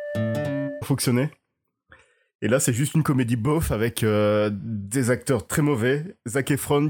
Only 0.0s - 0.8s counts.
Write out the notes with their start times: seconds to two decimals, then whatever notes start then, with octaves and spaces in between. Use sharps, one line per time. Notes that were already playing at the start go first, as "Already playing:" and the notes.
Already playing: D5
0.15 A2
0.35 D3
0.45 C#3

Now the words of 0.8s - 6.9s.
fonctionné. Et là, c'est juste une comédie bof avec euh, des acteurs très mauvais. Zac Efron,